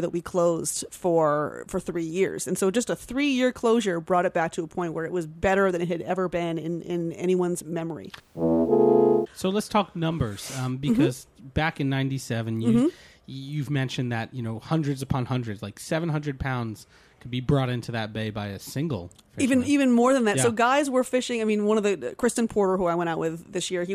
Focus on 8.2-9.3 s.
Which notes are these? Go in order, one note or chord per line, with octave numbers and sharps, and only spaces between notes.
E2
C#3 A3 B3 F4 G#4 A4